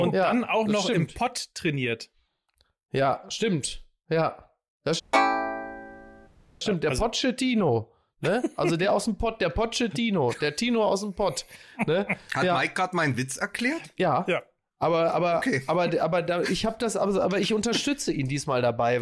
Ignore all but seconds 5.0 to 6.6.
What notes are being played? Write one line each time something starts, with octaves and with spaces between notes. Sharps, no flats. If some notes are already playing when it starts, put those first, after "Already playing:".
A3 C#4 E4 G4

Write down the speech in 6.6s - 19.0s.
stimmt. Der also, Pochettino. Ne? Also der aus dem Pott, der Pochettino, der Tino aus dem Pott. Ne? Hat ja. Mike gerade meinen Witz erklärt? Ja. ja. Aber, aber, okay. aber, aber da, ich habe das, aber, aber ich unterstütze ihn diesmal dabei,